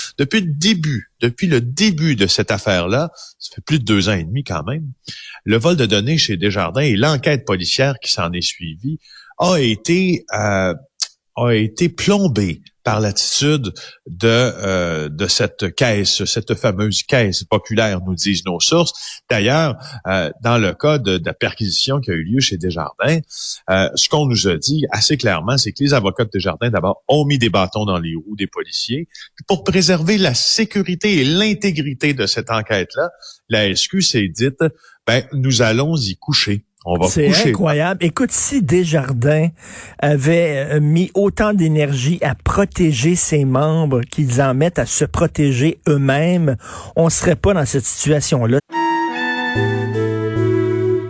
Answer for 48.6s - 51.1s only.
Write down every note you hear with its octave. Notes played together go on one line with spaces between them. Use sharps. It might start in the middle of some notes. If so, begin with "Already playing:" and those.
E4 A#5
B3 A5
A2 G4
E4 A4
A2 F#4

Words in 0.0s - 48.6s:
Depuis le début, depuis le début de cette affaire-là, ça fait plus de deux ans et demi quand même, le vol de données chez Desjardins et l'enquête policière qui s'en est suivie a été euh, a été plombé par l'attitude de euh, de cette caisse, cette fameuse caisse populaire, nous disent nos sources. D'ailleurs, euh, dans le cas de, la perquisition qui a eu lieu chez Desjardins, euh, ce qu'on nous a dit assez clairement, c'est que les avocats de Desjardins, d'abord, ont mis des bâtons dans les roues des policiers. pour préserver la sécurité et l'intégrité de cette enquête-là, la SQ s'est dite, ben, nous allons y coucher. C'est incroyable. Écoute, si Desjardins avait euh, mis autant d'énergie à protéger ses membres qu'ils en mettent à se protéger eux-mêmes, on serait pas dans cette situation-là.